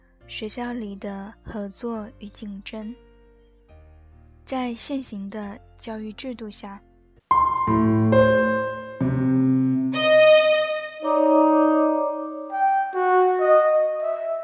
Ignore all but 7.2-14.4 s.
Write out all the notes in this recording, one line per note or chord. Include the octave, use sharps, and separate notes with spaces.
C6
A2
C5
C3
D#5
D#4 C#5 D5 D6
G5
F#4
D#5
E5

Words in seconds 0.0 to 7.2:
学校里的合作与竞争。在现行的教育制度下，